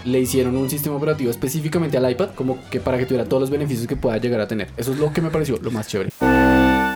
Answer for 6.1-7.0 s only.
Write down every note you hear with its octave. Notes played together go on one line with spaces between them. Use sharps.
C2 D5 F#5 A5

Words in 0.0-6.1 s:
Le hicieron un sistema operativo específicamente al iPad, como que para que tuviera todos los beneficios que pueda llegar a tener. Eso es lo que me pareció lo más chévere.